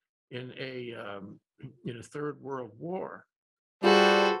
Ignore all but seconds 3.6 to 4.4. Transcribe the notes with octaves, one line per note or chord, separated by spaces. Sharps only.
G3 F4 F#4 G#4 A4 B4 C5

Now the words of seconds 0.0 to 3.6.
in a um, in a third world war,